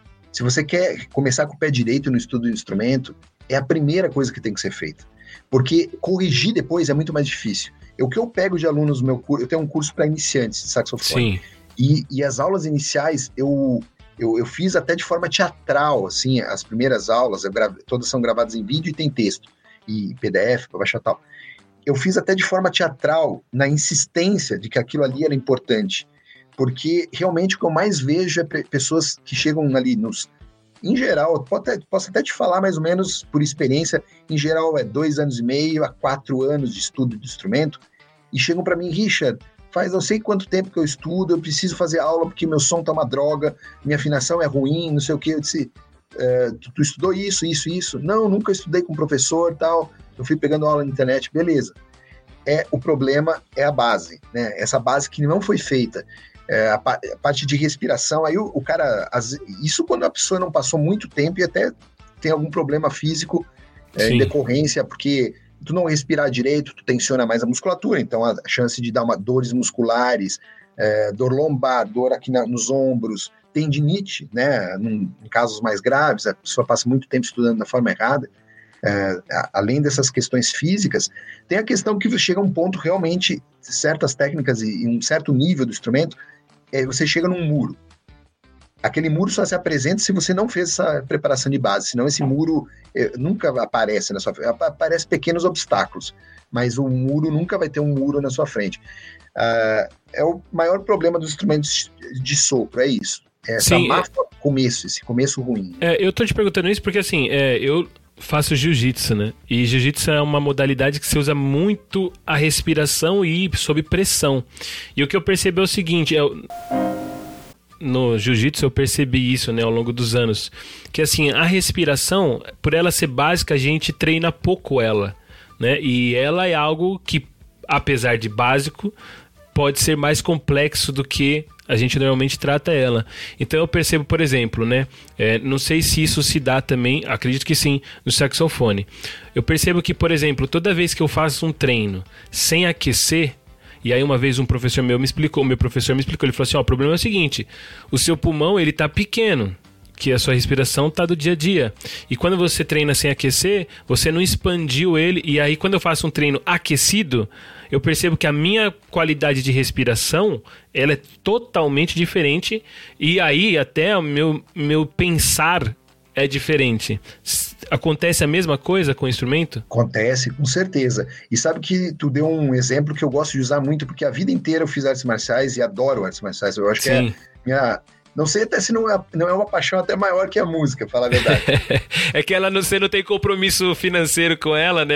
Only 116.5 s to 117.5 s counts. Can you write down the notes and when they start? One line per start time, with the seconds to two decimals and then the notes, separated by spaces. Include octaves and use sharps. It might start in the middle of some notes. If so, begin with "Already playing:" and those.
Already playing: F5
116.71 C3 G3 C4 D#4 F5
116.81 F5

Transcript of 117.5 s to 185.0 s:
no jiu-jitsu eu percebi isso, né, ao longo dos anos, que assim, a respiração, por ela ser básica, a gente treina pouco ela, né? E ela é algo que apesar de básico, pode ser mais complexo do que a gente normalmente trata ela. Então eu percebo, por exemplo, né? É, não sei se isso se dá também, acredito que sim, no saxofone. Eu percebo que, por exemplo, toda vez que eu faço um treino sem aquecer, e aí uma vez um professor meu me explicou, meu professor me explicou, ele falou assim, ó, o problema é o seguinte, o seu pulmão ele tá pequeno. que a sua respiração tá do dia a dia. E quando você treina sem aquecer, você não expandiu ele. E aí, quando eu faço um treino aquecido, eu percebo que a minha qualidade de respiração ela é totalmente diferente. E aí, até o meu, meu pensar é diferente. Acontece a mesma coisa com o instrumento? Acontece, com certeza. E sabe que tu deu um exemplo que eu gosto de usar muito, porque a vida inteira eu fiz artes marciais e adoro artes marciais. Eu acho Sim. que é minha. Não sei até se não é, não é uma paixão até maior que a música, falar a verdade. é que ela não, você não tem compromisso financeiro com ela, né?